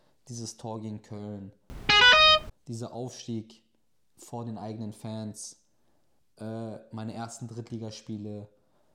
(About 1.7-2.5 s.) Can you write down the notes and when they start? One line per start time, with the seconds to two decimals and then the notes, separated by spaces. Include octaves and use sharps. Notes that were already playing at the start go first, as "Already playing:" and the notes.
1.90 G#4
2.01 B4
2.13 D#5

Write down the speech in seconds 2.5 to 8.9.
dieser Aufstieg vor den eigenen Fans, äh, meine ersten Drittligaspiele,